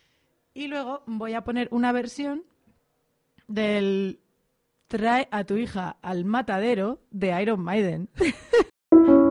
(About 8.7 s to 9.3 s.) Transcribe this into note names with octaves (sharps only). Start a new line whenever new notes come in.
E4
C#4